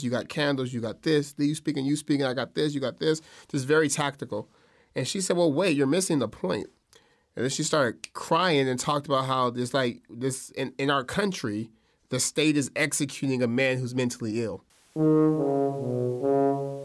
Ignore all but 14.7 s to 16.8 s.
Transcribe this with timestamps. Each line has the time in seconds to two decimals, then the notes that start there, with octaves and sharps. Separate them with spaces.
14.96 D#3
15.37 C#3
15.79 B2
16.21 C#3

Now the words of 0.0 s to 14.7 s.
You got candles. You got this. You speaking. You speaking. I got this. You got this. Just very tactical. And she said, "Well, wait, you're missing the point." And then she started crying and talked about how this like this in, in our country, the state is executing a man who's mentally ill.